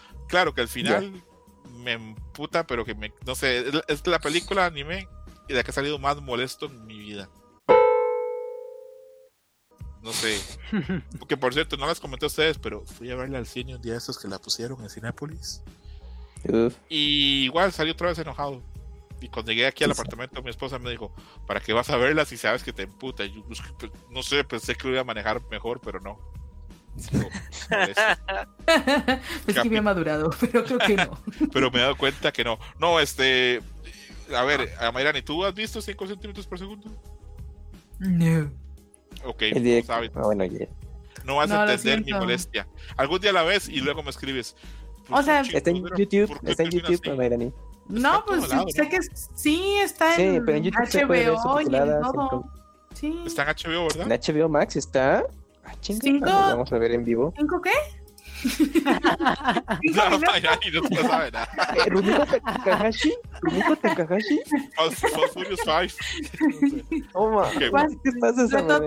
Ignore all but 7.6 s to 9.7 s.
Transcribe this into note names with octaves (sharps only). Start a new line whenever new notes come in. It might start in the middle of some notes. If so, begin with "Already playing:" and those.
A4 B4 C5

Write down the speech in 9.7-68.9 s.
No sé. Porque por cierto, no las comenté a ustedes, pero fui a verla al cine un día de esos que la pusieron en Cinépolis. Uf. Y igual salió otra vez enojado. Y cuando llegué aquí al Sí, apartamento, mi esposa me dijo, ¿para qué vas a verla si sabes que te emputa? Yo, pues, pues, no sé, pensé que lo iba a manejar mejor, pero no. Por eso. Pues que había madurado, pero creo que no. pero me he dado cuenta que no. No, este. A ver, Amairani, ¿tú has visto 5 centímetros por segundo? No. Ok, no directo. sabes. Ah, bueno, ya. No vas No, a entender mi molestia. Algún día la ves y luego me escribes. O sea, Pues, Está en YouTube, ¿por qué está en YouTube, así? Mayrani. No, pues lado, sé ¿no? que sí está Sí, en pero en YouTube se HBO y en todo. Sí. Está en HBO, ¿verdad? En HBO Max está. Ah, chinga, Cinco. Vamos a ver en vivo. ¿Cinco qué? ¿Cinco No, minutos? Amairani, no lo sabe nada. Eh, ¿Rumiko Takahashi? ¿Rumiko Takahashi? Fast, Furious 5. Toma. ¿Qué pasa, Reto?